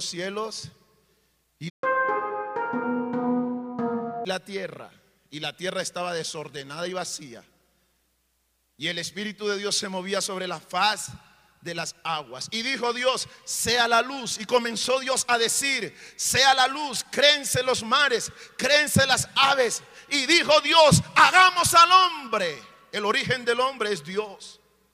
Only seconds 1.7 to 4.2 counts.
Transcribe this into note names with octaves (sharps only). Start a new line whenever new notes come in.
C5
G#4
A#4
B3
B3
A#3